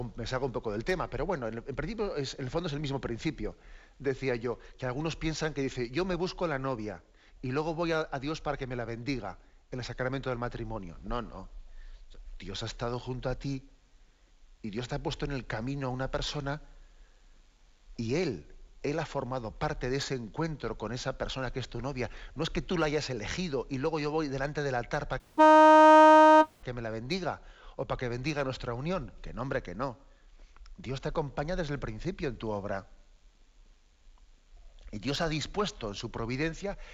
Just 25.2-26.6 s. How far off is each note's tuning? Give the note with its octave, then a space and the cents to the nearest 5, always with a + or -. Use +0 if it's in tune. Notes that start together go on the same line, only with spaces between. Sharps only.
D#4 -5